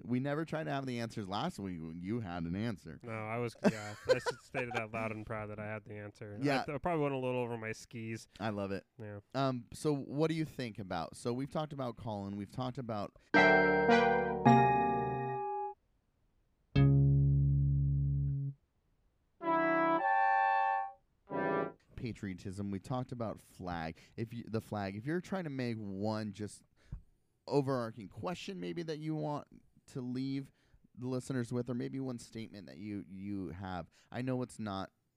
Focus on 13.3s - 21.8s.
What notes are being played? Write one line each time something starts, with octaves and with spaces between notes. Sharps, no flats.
D2 F#3 D4 A#4 E5 G5 G6 C7
A#3 B4 G5
C3 A#3 G4 G#5 A#6
C#2 C#3
D#3 F#3 D4 E4
C#5 G5 A5
G#1 G2 C#3 E3 G3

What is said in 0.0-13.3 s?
We never tried to have the answers last week when you had an answer. No, I was yeah. I stated out loud and proud that I had the answer. Yeah. th- I, probably went a little over my skis. I love it. Yeah. Um, so what do you think about? So we've talked about Colin, we've talked about